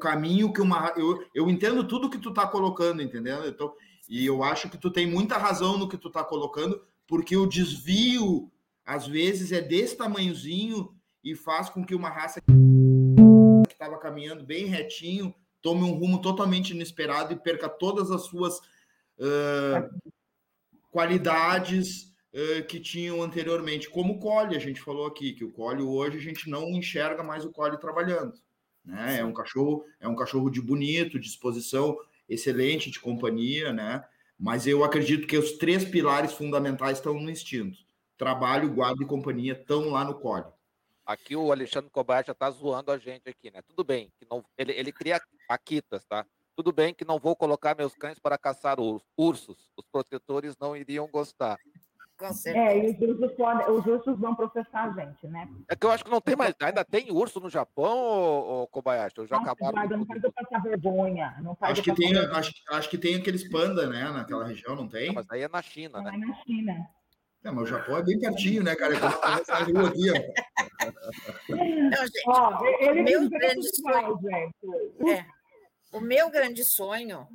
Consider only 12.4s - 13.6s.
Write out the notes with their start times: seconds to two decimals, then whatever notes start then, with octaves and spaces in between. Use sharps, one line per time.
12.49 C3
13.18 A3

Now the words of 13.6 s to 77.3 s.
que estava caminhando bem retinho tome um rumo totalmente inesperado e perca todas as suas uh, qualidades uh, que tinham anteriormente, como o Cole, a gente falou aqui, que o Cole hoje a gente não enxerga mais o Cole trabalhando. Né? É um cachorro, é um cachorro de bonito, disposição excelente de companhia, né? Mas eu acredito que os três pilares fundamentais estão no instinto. Trabalho, guarda e companhia estão lá no Cole. Aqui o Alexandre Kobayashi já está zoando a gente aqui, né? Tudo bem, que não, ele, ele cria aquitas, tá? Tudo bem que não vou colocar meus cães para caçar ursos. Os protetores não iriam gostar. É, e os ursos, podem, os ursos vão processar a gente, né? É que eu acho que não tem mais. Ainda tem urso no Japão, ô, ô Kobayashi? Eu já Nossa, acabaram. Não faz eu passar vergonha. Não faz acho, que tem, acho, acho, que tem aqueles panda, né? Naquela região, não tem? Não, mas aí é na China, né? É na China. É, mas o Japão é bem pertinho, né, cara? Eu rua aqui, ó. Não, gente, ó, ele meu grande sonho, é, o meu grande sonho